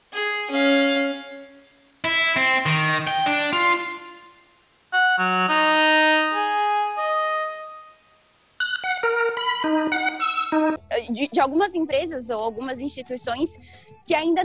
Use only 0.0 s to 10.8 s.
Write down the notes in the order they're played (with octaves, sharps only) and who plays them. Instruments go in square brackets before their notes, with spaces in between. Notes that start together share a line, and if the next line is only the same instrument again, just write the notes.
[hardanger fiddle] G#4
C#4 F5
[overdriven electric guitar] E4
C4
D#3
G5
D4
F4
[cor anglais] F#5
F#3
D#4
G#4
D#5
[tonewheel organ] F#6
F#5
A#4
B5
D#4
F#5
E6
D#4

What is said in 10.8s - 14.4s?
de, de algumas empresas ou algumas instituições que ainda